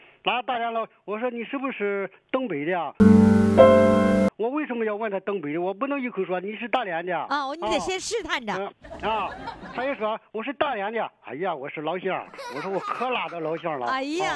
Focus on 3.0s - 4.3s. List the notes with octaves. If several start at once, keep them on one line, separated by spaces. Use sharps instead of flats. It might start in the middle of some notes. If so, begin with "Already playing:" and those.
Already playing: G2 A3
C5 E5